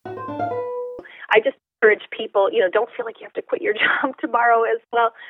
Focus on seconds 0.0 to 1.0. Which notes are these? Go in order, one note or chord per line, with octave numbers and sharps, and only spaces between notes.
F#4
C5
D4
F5
B4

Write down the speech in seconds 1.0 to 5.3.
so i just encourage people, you know, don't feel like you have to quit your job tomorrow as well.